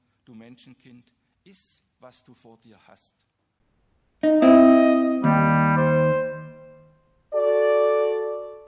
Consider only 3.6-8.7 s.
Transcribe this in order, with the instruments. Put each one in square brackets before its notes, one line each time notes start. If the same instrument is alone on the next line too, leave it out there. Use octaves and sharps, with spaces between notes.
[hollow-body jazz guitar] D#4
[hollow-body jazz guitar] C4 E4 [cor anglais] D#5
[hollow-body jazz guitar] D#2 [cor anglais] G3
[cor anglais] C5
[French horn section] F#4 A4 D5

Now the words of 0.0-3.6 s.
du Menschenkind, iss, was du vor dir hast.